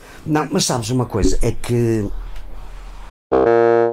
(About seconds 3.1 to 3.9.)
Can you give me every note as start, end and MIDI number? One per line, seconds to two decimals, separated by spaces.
3.32 3.43 36
3.45 3.87 46